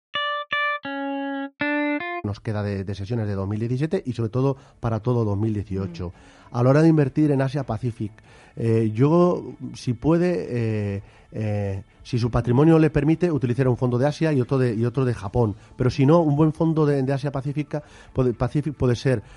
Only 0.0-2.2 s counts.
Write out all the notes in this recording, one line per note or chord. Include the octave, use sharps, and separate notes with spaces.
D5
D5
C#4
D4
F4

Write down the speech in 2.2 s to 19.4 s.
nos queda de, sesiones de 2017 y sobre todo para todo 2018. A la hora de invertir en Asia Pacific, eh, yo, si puede, eh, si su patrimonio le permite, utilizar un fondo de Asia y otro de, y otro de Japón. Pero si no, un buen fondo de, Asia Pacífica puede, Pacific puede ser,